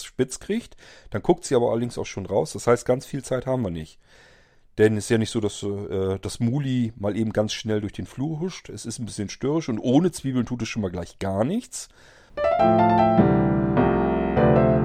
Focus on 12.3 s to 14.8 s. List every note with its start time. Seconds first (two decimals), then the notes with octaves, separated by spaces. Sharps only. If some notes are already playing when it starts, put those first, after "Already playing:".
12.37 D5
12.44 E5
12.51 F5
12.59 A2 F3 A3 E5 G5
12.79 F5 A5
12.89 A5
12.98 E5 G5
13.18 D2 C3 E3 G3
13.77 C2 C3 F3 A3
14.36 D2 C3 F3 A3 B4 D5
14.56 C5 E5